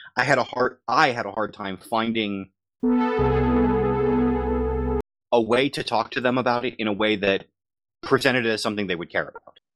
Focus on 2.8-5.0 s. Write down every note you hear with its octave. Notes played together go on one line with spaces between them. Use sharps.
B3 A4
B3 A4
C2 G#4
C2
B3
C2
C2 A4
B3 G#4
C2 G#4
C2
C2
B3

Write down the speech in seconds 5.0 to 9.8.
a way to talk to them about it in a way that presented it as something they would care about.